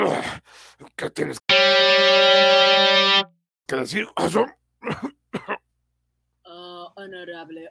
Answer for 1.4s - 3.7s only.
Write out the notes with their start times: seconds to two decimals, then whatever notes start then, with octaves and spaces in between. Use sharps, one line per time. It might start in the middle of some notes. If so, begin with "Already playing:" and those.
1.50 G3 C#5